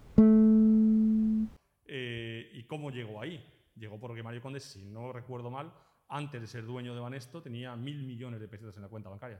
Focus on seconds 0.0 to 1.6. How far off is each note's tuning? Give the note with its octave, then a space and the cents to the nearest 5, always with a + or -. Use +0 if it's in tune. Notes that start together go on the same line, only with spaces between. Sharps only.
A3 -10